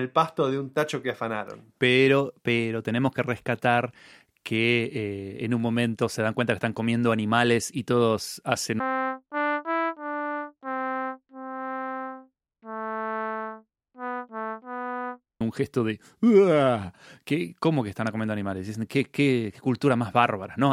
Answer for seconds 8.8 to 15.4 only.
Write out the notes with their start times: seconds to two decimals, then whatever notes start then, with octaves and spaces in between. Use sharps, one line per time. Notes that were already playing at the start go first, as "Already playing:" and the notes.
Already playing: C4
9.34 D4
9.66 E4
9.99 D4
10.65 C4
11.32 C4
12.65 A3
13.97 B3
14.32 A3
14.65 B3